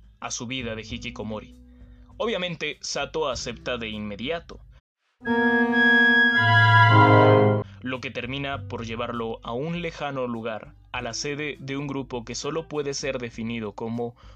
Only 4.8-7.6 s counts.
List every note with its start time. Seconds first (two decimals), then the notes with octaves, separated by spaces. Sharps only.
5.25 A#3 B3 G#6
5.72 G#6
6.34 A2 F5 B5
6.89 G#2 C3 D#3 C6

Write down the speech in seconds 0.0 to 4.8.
a su vida de hikikomori. Obviamente, Sato acepta de inmediato,